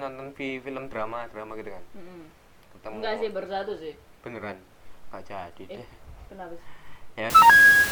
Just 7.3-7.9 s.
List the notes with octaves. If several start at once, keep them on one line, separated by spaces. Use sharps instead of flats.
E6
A#5
G#6